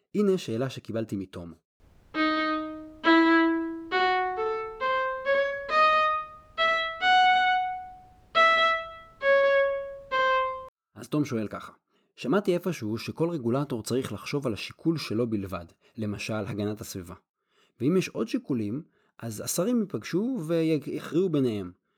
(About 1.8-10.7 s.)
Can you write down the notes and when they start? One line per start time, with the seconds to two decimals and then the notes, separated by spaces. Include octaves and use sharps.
2.16 D#4
3.05 E4
3.92 F#4
4.38 A4
4.81 C5
5.26 C#5
5.70 D#5
6.58 E5
7.02 F#5
8.35 E5
9.23 C#5
10.12 C5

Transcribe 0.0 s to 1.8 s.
הנה שאלה שקיבלתי מתום.